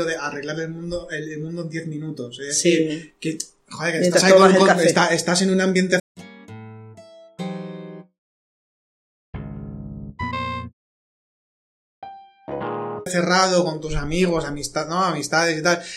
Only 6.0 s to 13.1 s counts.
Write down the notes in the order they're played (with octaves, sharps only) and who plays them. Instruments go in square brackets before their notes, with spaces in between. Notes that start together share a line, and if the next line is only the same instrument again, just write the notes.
[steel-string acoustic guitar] G3 A#3 C4 C#4
A2
E5
E3 F#3 D#4 G4 C5 G5
[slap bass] G#1 C#2
[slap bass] F2 A#2 B3 [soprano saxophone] B5
[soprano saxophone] C5
[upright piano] G5
[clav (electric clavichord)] C#2 [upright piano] D#4 B4
[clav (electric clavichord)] A#2 D#3 G#3 [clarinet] G#4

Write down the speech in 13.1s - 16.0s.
cerrado con tus amigos, amistad, ¿no? Amistades y tal,